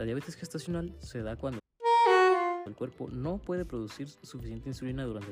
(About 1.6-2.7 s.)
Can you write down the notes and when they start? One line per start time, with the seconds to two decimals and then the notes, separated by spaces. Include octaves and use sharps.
1.83 A#4
2.07 F#4
2.30 F4